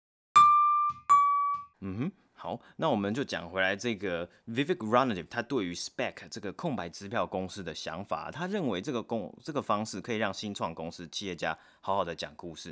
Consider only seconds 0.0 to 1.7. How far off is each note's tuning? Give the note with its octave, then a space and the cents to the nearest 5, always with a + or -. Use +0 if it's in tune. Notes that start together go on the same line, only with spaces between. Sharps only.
D6 +15
D6 -45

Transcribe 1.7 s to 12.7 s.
嗯哼。好，那我们就讲回来这个 Vivek Ranadivé 他对于 Spec 这个空白支票公司的想法，他认为这个公这个方式可以让新创公司企业家好好的讲故事。